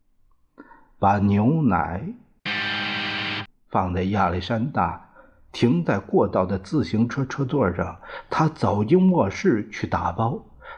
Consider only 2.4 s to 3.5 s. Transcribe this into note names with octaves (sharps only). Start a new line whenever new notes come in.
G#2 G3